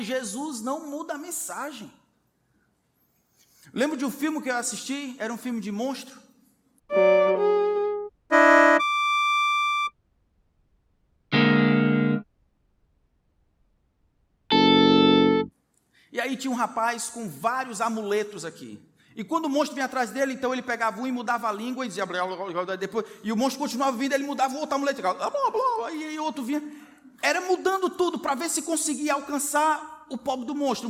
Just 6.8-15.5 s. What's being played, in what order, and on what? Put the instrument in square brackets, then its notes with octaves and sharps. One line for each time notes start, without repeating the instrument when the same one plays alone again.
[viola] F#3 D5
G#4
[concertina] D4 E4 D#5
D6
[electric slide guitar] D3 G#3 A#3
[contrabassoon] F#1 [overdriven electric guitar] A4